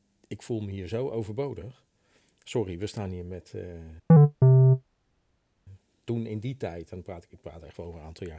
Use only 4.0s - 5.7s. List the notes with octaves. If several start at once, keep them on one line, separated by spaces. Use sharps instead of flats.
E3
D3
C3